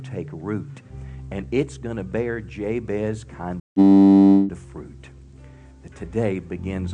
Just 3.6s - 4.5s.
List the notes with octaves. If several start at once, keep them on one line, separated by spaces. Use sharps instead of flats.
G2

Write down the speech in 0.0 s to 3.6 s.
take root, and it's going to bear Jabez kind